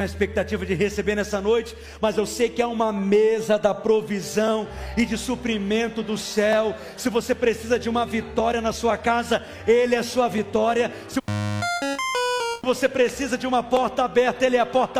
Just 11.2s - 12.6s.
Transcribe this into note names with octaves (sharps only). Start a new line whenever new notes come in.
G#2
F5
C#4
C6
B4
A#4